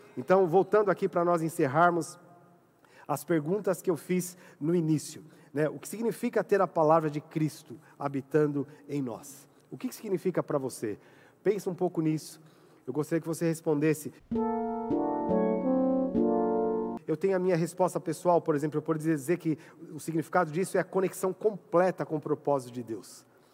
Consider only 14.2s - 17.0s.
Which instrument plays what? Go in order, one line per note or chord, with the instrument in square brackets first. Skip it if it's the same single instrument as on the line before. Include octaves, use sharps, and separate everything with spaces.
[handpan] A#3 A4
[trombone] A#3 [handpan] D4 E4 F#4
[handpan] F#3 C#5 [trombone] A3
[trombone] C4
[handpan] A#3 D4 F4 [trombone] A4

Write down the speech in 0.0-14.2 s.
Então, voltando aqui para nós encerrarmos as perguntas que eu fiz no início. Né? O que significa ter a palavra de Cristo habitando em nós? O que significa para você? Pensa um pouco nisso. Eu gostaria que você respondesse.